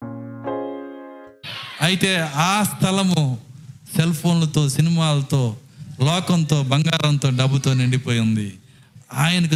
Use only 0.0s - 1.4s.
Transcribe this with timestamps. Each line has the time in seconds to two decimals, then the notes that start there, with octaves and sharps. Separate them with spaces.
0.02 A#2 C#4
0.44 C#4 F4 G#4 C5 D#5